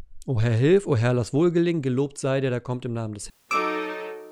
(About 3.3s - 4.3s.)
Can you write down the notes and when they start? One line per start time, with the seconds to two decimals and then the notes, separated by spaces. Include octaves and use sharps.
3.51 F#3 D#4 A4 D6 E6 D7